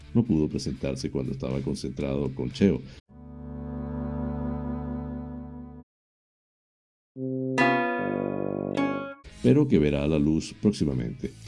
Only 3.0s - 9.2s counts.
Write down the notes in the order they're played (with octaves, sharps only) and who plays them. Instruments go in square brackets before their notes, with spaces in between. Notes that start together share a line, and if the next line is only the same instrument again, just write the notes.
[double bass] D2 B3
[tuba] C3
[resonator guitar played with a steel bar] B3 C#4 F4
[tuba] G1
[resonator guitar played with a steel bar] C#4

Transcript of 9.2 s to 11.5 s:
pero que verá la luz próximamente.